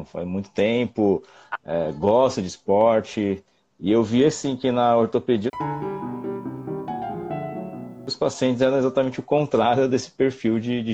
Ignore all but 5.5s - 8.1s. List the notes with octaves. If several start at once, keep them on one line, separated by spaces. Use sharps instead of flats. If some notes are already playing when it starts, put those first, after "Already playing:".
B5
D3 G#5 A#5
G3
B2
G3
C3
D#3 G3
A#2 F#5 G#5
F5 G5
F3 G#3
D3 E5 F#5
F#3 A3
B2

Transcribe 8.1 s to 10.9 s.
os pacientes eram exatamente o contrário desse perfil de, de